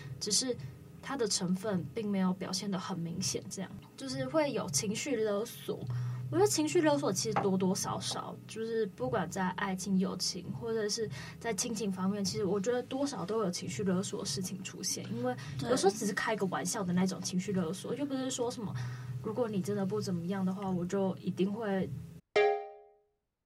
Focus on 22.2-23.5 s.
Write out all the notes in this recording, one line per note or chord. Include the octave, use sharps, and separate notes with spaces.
G#4 C#5 D#5 F5 G5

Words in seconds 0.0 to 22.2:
只是他的成分并没有表现的很明显，这样就是会有情绪勒索。我觉得情绪勒索其实多多少少，就是不管在爱情、友情，或者是在亲情方面，其实我觉得多少都有情绪勒索的事情出现。因为有时候只是开个玩笑的那种情绪勒索，又不是说什么如果你真的不怎么样的话，我就一定会。